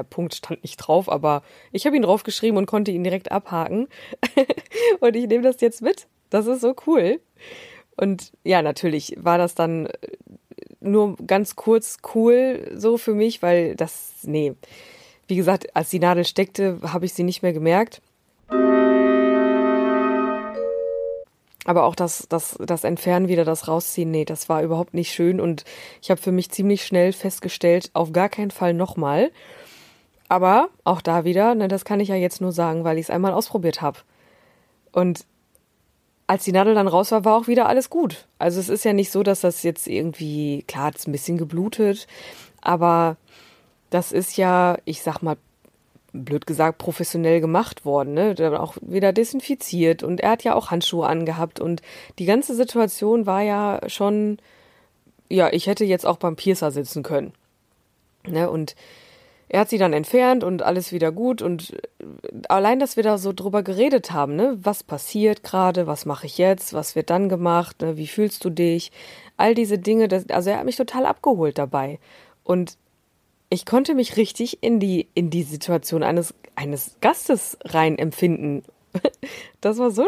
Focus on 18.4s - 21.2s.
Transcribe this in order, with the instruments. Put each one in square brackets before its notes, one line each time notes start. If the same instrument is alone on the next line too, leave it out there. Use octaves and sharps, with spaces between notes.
[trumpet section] A3 D#5 [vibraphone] C4 F#4 G4
[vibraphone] A#4 C#5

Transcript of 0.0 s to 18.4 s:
Punkt stand nicht drauf, aber ich habe ihn draufgeschrieben und konnte ihn direkt abhaken. und ich nehme das jetzt mit das ist so cool. Und ja, natürlich war das dann nur ganz kurz cool so für mich, weil das, nee, wie gesagt, als die Nadel steckte, habe ich sie nicht mehr gemerkt.